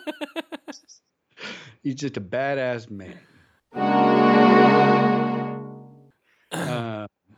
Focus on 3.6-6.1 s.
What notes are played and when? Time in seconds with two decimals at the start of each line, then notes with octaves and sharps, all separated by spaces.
3.77 C#3 G#3 A#3 D4 F#4 A#4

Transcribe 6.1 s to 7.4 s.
uh,